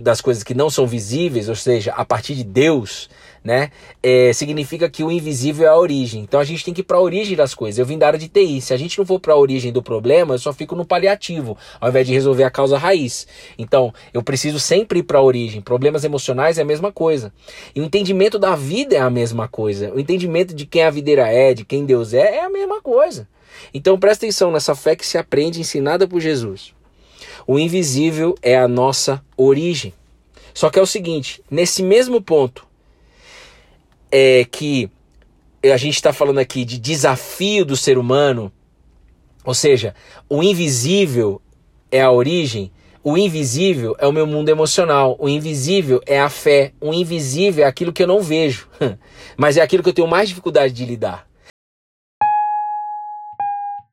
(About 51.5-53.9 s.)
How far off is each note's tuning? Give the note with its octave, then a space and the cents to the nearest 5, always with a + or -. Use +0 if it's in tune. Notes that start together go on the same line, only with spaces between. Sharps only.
G#5 +15
G#5 -35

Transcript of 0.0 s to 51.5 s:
das coisas que não são visíveis, ou seja, a partir de Deus, né? É, significa que o invisível é a origem. Então a gente tem que ir para a origem das coisas. Eu vim da área de TI. Se a gente não for para a origem do problema, eu só fico no paliativo, ao invés de resolver a causa raiz. Então eu preciso sempre ir para a origem. Problemas emocionais é a mesma coisa. E o entendimento da vida é a mesma coisa. O entendimento de quem a videira é, de quem Deus é, é a mesma coisa. Então presta atenção nessa fé que se aprende ensinada por Jesus. O invisível é a nossa origem. Só que é o seguinte, nesse mesmo ponto, é que a gente está falando aqui de desafio do ser humano, ou seja, o invisível é a origem, o invisível é o meu mundo emocional, o invisível é a fé, o invisível é aquilo que eu não vejo, mas é aquilo que eu tenho mais dificuldade de lidar.